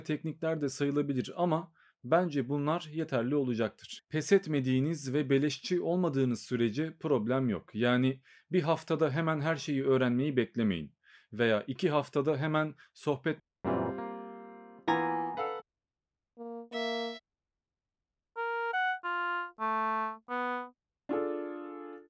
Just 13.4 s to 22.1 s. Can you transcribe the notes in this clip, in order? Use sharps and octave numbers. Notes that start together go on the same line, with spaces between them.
F#2 A#2 E3 G3 C4 F4
A#3
E3 A#3 B3 F4 G#5 A#5
A4 B4 F5 F#5
A#3
A#3 E5
A#4
F#5
F4
A3
B3
D4 F4 G#4 A4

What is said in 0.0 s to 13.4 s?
teknikler de sayılabilir ama bence bunlar yeterli olacaktır. Pes etmediğiniz ve beleşçi olmadığınız sürece problem yok. Yani bir haftada hemen her şeyi öğrenmeyi beklemeyin veya iki haftada hemen sohbet